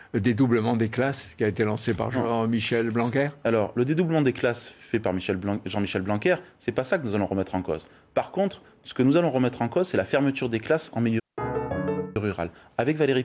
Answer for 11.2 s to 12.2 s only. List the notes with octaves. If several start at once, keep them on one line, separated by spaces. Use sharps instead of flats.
C#2 B2 G#4
B4
A4
F#2 D3 C#5
A4
A4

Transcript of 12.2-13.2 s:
rural. Avec Valérie